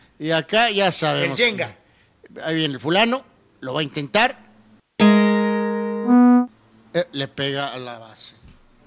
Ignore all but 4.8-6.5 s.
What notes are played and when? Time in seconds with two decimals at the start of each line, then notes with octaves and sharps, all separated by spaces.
5.00 G#3 A#4
6.06 B3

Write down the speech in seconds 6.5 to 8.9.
eh, le pega a la base.